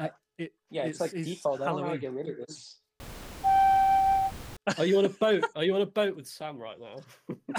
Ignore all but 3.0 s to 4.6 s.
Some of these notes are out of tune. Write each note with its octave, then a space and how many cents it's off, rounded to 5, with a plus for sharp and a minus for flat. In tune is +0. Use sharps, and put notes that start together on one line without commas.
G5 -15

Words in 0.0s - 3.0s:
I, it, yeah, it's, like default. I don't know how to get rid of this.